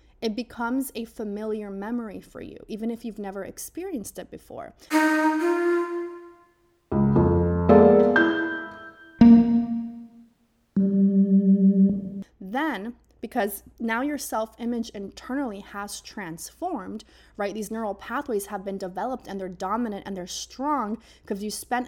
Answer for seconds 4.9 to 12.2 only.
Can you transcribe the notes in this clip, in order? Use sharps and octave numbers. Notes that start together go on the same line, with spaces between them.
D#4
F4
C#2
F2
G#3 A#3 B3 A4 D5 F5
E4 G6
A#3
G3